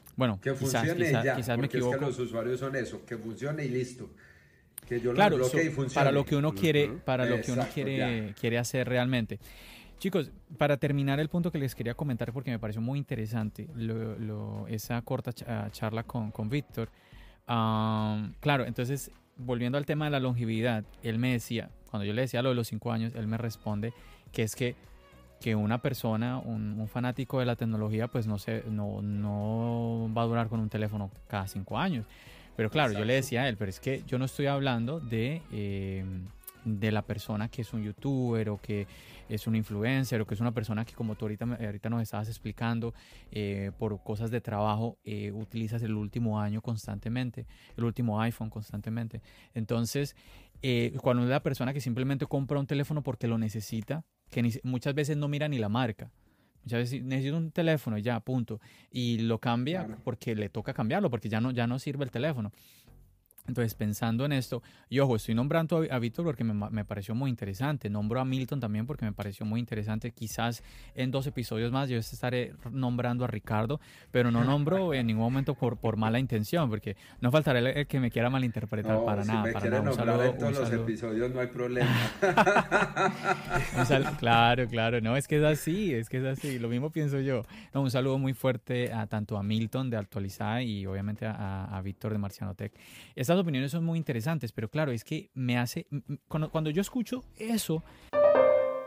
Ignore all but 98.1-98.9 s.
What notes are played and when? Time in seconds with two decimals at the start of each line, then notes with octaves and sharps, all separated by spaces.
98.13 D5
98.24 D#5
98.35 C5 D5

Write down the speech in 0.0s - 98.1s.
bueno, que quizás, funcione ya, quizás me equivoco. Es que los usuarios son eso, que funcione y listo. Que yo claro, lo y funcione. para lo que uno quiere, para lo que uno quiere, quiere hacer realmente. Chicos, para terminar el punto que les quería comentar porque me pareció muy interesante esa corta charla con, con Víctor. claro, entonces volviendo al tema de la longevidad, él me decía, cuando yo le decía lo de los cinco años, él me responde que es que, que una persona, un, fanático de la tecnología, pues no, se, no, no va a durar con un teléfono cada cinco años. Pero claro, yo le decía a él, pero es que yo no estoy hablando de... Eh, de la persona que es un youtuber o que es un influencer o que es una persona que como tú ahorita, ahorita nos estabas explicando eh, por cosas de trabajo eh, utilizas el último año constantemente, el último iPhone constantemente. Entonces, cuando es la persona que simplemente compra un teléfono porque lo necesita, que muchas veces no mira ni la marca. Muchas veces necesito un teléfono y ya, punto. Y lo cambia porque le toca cambiarlo, porque ya no, ya no sirve el teléfono. Entonces, pensando en esto, y ojo, estoy nombrando a, Víctor porque me, pareció muy interesante. Nombro a Milton también porque me pareció muy interesante. Quizás en dos episodios más yo estaré nombrando a Ricardo, pero no nombro en ningún momento por, por mala intención, porque no faltará el, que me quiera malinterpretar para nada. Me para nada. en todos los episodios no hay problema. claro, claro, no, es que es así, es que es así. Lo mismo pienso yo. un saludo muy fuerte a tanto a Milton de Actualizada y obviamente a, a Víctor de Marcianotech estas opiniones son muy interesantes, pero claro, es que me hace, cuando, yo escucho eso,